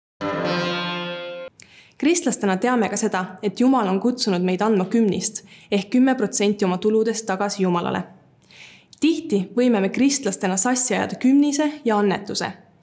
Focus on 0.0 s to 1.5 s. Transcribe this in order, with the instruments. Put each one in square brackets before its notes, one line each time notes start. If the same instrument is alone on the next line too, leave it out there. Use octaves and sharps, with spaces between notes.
[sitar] G2
F2
F3
F3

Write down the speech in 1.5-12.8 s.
Kristlastena teame ka seda, et Jumal on kutsunud meid andma kümnist ehk kümme protsenti oma tuludest tagasi Jumalale. tihti võime me kristlastena sassi ajada kümnise ja annetuse.